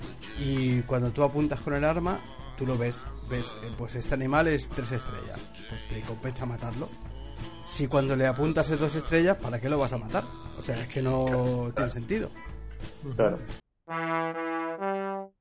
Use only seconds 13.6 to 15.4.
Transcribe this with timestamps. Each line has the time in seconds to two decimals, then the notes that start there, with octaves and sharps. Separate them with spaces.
13.88 E3
14.32 E3
14.79 G3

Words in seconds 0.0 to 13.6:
Y cuando tú apuntas con el arma, tú lo ves. Ves, eh, pues este animal es tres estrellas. Pues te compensa matarlo. Si cuando le apuntas es dos estrellas, ¿para qué lo vas a matar? O sea, es que no tiene sentido. Claro,